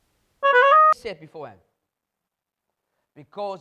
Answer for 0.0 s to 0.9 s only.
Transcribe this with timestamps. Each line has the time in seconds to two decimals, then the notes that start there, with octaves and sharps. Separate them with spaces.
0.44 C#5
0.53 B4
0.62 C#5
0.72 D#5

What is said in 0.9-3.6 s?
said beforehand. Because